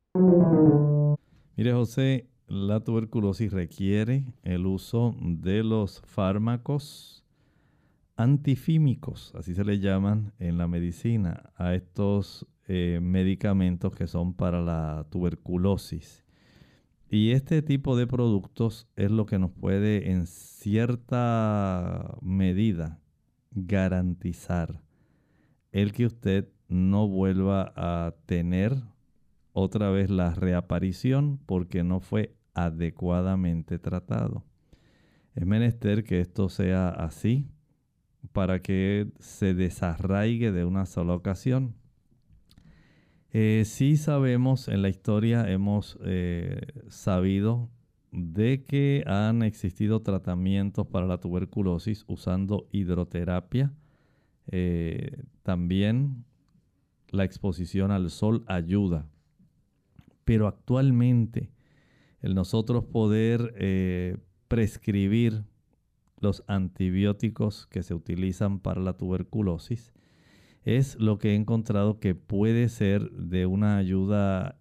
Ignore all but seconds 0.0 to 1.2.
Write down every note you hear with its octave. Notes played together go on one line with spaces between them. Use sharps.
F#3
F3
E3
D#3
D3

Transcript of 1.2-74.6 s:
Mire, José, la tuberculosis requiere el uso de los fármacos antifímicos, así se le llaman en la medicina, a estos eh, medicamentos que son para la tuberculosis. Y este tipo de productos es lo que nos puede en cierta medida garantizar el que usted no vuelva a tener otra vez la reaparición porque no fue adecuadamente tratado. Es menester que esto sea así para que se desarraigue de una sola ocasión. Eh, sí sabemos, en la historia hemos eh, sabido de que han existido tratamientos para la tuberculosis usando hidroterapia. Eh, también la exposición al sol ayuda. Pero actualmente el nosotros poder prescribir los antibióticos que se utilizan para la tuberculosis, es lo que he encontrado que puede ser de una ayuda